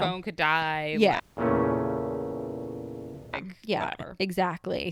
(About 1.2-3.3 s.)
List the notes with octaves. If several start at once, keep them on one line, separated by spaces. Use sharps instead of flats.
E2 A#2 C#3 A3 C#4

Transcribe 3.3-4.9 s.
like, yeah, whatever. exactly.